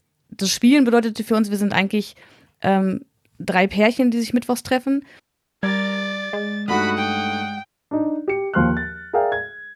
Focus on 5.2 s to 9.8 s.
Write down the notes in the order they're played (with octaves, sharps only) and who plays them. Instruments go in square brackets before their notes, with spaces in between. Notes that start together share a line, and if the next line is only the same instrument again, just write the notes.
[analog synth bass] G3 [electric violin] A#4 A6 [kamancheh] D5 [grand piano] G#6
[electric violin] A6
[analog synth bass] G#3
[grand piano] G2 A3 D#4 [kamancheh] F#4 B5 [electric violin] F#5 D#6
[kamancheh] G5
[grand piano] D4 D#4
G4 C#7
D#2 F3 C6 F6 F#6
A6
G#4 A#4 D5 E5 F5 G5
G#6